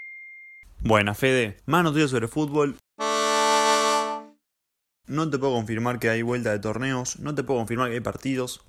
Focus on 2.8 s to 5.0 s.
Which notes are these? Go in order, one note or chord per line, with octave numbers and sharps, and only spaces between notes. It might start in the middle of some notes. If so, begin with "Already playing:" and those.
A3 D4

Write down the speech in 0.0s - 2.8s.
Buena, Fede. Más noticias sobre fútbol.